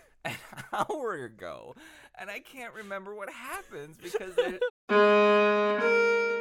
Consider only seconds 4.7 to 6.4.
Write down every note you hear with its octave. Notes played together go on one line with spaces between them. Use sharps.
G#3
A#4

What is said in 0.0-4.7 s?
an hour ago, and I can't remember what happens because